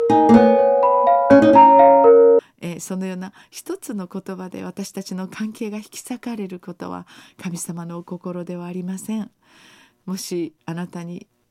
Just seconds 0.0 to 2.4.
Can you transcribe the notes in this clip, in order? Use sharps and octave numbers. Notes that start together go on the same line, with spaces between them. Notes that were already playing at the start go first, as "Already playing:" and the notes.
Already playing: A#4
D#4 G#5
A#3
B3 C#5
C#5
B5
F5
C#4 C#5
D#4
C#4 A#5
F5
A#4